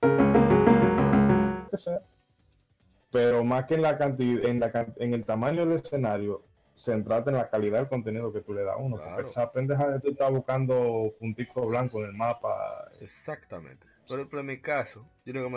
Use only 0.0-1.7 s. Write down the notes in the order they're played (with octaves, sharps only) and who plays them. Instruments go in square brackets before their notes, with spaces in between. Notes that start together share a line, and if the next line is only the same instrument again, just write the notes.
[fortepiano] C#3 A#4
C#2 C#4
C#2 A#3
F#3 G#3
C#2 A#3
F#3
C#2
C#2
F#3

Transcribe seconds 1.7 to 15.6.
que sea, pero más que en la cantidad, en, la, en el tamaño del escenario, centrarte en la calidad del contenido que tú le das a uno, Claro. porque esa pendeja de tú estás buscando puntico blanco en el mapa, Exactamente. Pero, pero en mi caso, yo lo que me